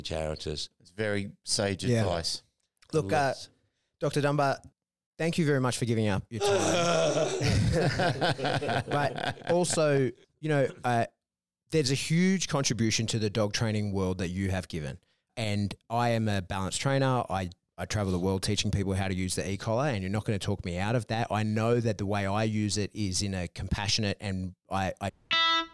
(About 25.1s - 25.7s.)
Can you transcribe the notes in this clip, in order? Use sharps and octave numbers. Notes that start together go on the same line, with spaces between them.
E4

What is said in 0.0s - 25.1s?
charities. It's very sage Yeah. advice. Look, uh, Dr. Dunbar, thank you very much for giving up your time. but also, you know, uh, there's a huge contribution to the dog training world that you have given. And I am a balanced trainer. I, I travel the world teaching people how to use the e-collar, and you're not going to talk me out of that. I know that the way I use it is in a compassionate and I, I